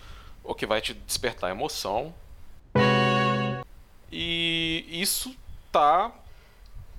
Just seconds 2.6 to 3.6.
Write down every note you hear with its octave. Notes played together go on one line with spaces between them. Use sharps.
C3 G#3 F#4 B4 C#5 A#6